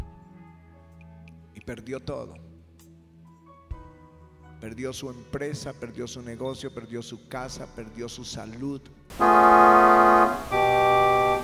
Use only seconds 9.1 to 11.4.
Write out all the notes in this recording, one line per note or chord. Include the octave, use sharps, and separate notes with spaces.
A3 B3 C#4 F4 G#4
B2 G4 D6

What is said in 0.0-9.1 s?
y perdió todo. Perdió su empresa, perdió su negocio, perdió su casa, perdió su salud,